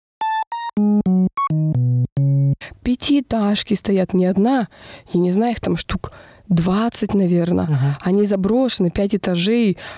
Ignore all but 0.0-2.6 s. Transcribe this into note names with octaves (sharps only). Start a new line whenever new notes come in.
A5
A#5
G#3
F#3
C#6
D#3
B2
C#3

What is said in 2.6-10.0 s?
Пятиэтажки стоят не одна, я не знаю, их там штук 20, наверное. Мгм. Они заброшены, 5 этажей,